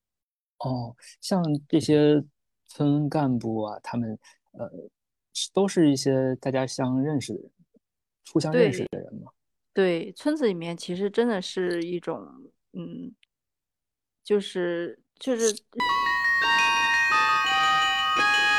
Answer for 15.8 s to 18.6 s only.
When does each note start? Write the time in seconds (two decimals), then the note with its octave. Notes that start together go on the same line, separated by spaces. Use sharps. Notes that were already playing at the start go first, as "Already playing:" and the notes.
Already playing: B5
15.89 C#6
16.06 A#6
16.24 A#6
16.42 A#5 G6
16.58 D#7
16.77 D#7
16.94 A#6
17.11 A5 D#6
17.29 D#6
17.46 G5 F#7
17.63 F#7
17.82 F#7
17.99 F#7
18.17 G#5 D#7
18.34 F#7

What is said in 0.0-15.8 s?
哦，像这些村干部啊，他们呃都是一些大家相认识的人。互相认识的人嘛？对，村子里面其实真的是一种，嗯，就是就是